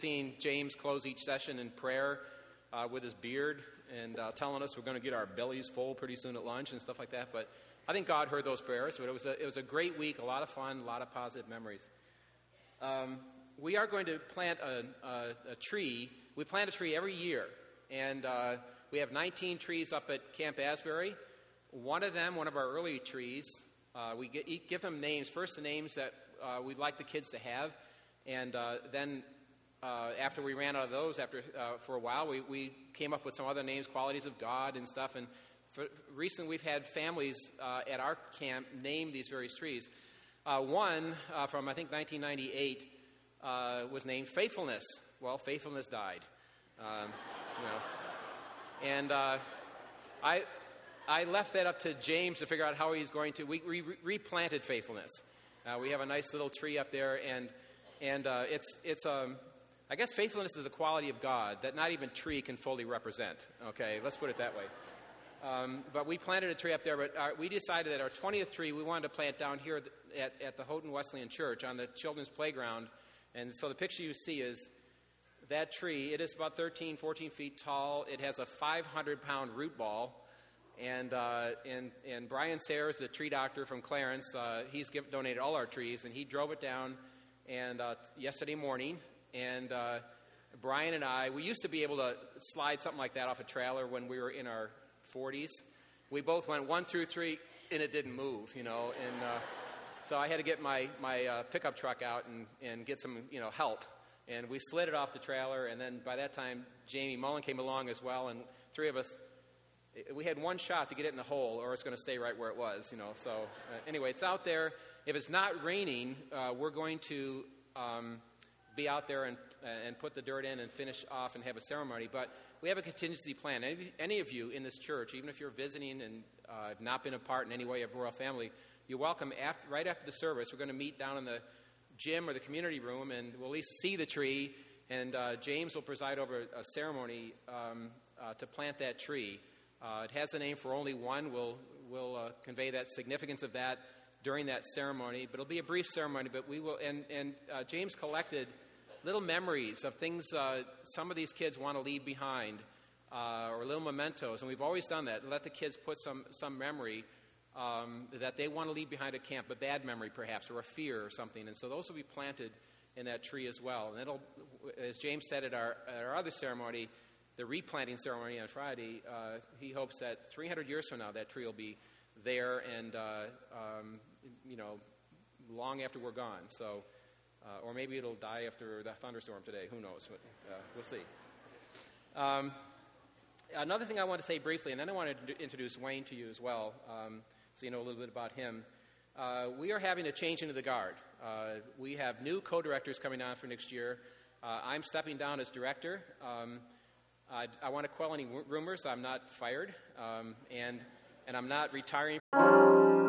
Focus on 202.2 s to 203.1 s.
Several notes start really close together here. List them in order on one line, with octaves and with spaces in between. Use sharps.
C#4 D#4 F3 G3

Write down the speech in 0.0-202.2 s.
seeing James close each session in prayer with his beard and telling us we're going to get our bellies full pretty soon at lunch and stuff like that. But I think God heard those prayers. But it was a, it was a great week, a lot of fun, a lot of positive memories. Um, we are going to plant a, a, a, tree. We plant a tree every year, and uh, we have 19 trees up at Camp Asbury. One of them, one of our early trees, uh, we get, give them names. First, the names that uh, we'd like the kids to have, and uh, then uh, after we ran out of those, after uh, for a while, we, we came up with some other names, qualities of God and stuff. And for, recently, we've had families at our camp name these various trees. one from I think 1998 uh, was named Faithfulness. Well, faithfulness died. Um, you know. And uh, I, I left that up to James to figure out how he's going to. We re- replanted faithfulness. Uh, we have a nice little tree up there, and, and uh, it's, it's um, I guess faithfulness is a quality of God that not even tree can fully represent. Okay, let's put it that way. Um, but we planted a tree up there, but our, we decided that our 20th tree we wanted to plant down here at, at the Houghton Wesleyan Church on the children's playground and so the picture you see is that tree. It is about 13, 14 feet tall. It has a 500 pound root ball. And, uh, and, and Brian Sayers, the tree doctor from Clarence, uh, he's give, donated all our trees, and he drove it down and uh, yesterday morning. And uh, Brian and I, we used to be able to slide something like that off a trailer when we were in our 40s. We both went one, two, three, and it didn't move, you know. And uh, So I had to get my, my uh, pickup truck out and, and get some you know, help. And we slid it off the trailer, and then by that time, Jamie Mullen came along as well, and three of us, we had one shot to get it in the hole, or it's going to stay right where it was, you know. So uh, anyway, it's out there. If it's not raining, uh, we're going to um, be out there and, and put the dirt in and finish off and have a ceremony. But we have a contingency plan. Any, any of you in this church, even if you're visiting and uh, have not been a part in any way of Royal Family, you're welcome after, right after the service. We're going to meet down in the gym or the community room, and we'll at least see the tree. And uh, James will preside over a ceremony um, uh, to plant that tree. Uh, it has a name for only one. We'll, we'll uh, convey that significance of that during that ceremony, but it'll be a brief ceremony. But we will, and, and uh, James collected little memories of things uh, some of these kids want to leave behind, or little mementos, and we've always done that. Let the kids put some, some memory um, that they want to leave behind at camp, a bad memory perhaps, or a fear or something. And so those will be planted in that tree as well. And it'll, as James said at our, at our other ceremony, the replanting ceremony on Friday, uh, he hopes that 300 years from now that tree will be there and, uh, um, you know, long after we're gone. So, uh, or maybe it'll die after the thunderstorm today. Who knows? But, uh, we'll see. Um, another thing I want to say briefly, and then I want to introduce Wayne to you as well. Um, so you know a little bit about him. Uh, we are having a change into the guard. Uh, we have new co directors coming on for next year. Uh, I'm stepping down as director. Um, I, I, want to quell any w- rumors. I'm not fired, um, and, and I'm not retiring